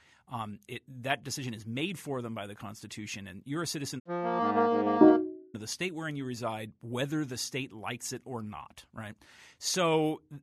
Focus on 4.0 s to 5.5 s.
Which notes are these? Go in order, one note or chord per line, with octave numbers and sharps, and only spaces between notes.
F3
A#3
G#2
A#3
G#2
A#3
D#4 F#4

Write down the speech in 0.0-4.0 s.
Um, it, that decision is made for them by the Constitution, and you're a citizen